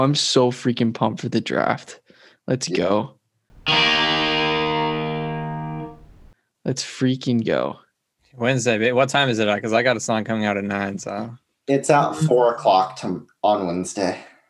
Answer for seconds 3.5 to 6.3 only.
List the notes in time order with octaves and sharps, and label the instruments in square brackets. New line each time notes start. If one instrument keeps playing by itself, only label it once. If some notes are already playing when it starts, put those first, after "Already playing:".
[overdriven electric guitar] D#3 A#3